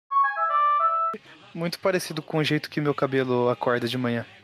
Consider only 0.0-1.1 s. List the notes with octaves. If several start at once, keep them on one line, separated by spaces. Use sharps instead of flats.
C#6
G#5
E5
D5
E5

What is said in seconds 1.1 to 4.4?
Muito parecido com o jeito que meu cabelo acorda de manhã.